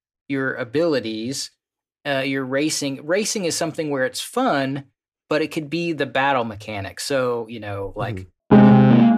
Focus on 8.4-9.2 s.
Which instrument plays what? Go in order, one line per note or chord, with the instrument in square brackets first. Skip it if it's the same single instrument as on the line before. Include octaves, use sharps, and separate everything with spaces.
[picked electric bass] C3 [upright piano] G#3
[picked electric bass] C3
A#3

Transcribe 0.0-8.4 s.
your abilities, uh, your racing. Racing is something where it's fun, but it could be the battle mechanic. So you know, like Mhm.